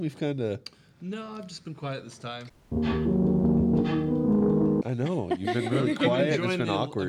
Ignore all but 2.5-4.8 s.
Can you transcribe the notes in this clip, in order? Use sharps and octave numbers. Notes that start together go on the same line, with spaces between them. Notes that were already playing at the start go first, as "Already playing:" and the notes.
D#2
D#2
F#3
D#3
D#2
D#2
D#3
D#4
B3
G#3
D#3
D#4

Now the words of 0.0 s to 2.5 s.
We've kind of, No, I've just been quiet this time.